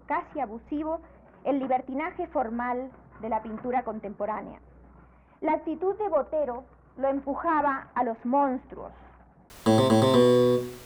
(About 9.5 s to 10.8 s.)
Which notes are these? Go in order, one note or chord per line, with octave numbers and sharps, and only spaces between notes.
A2
C3
A2
C3
B2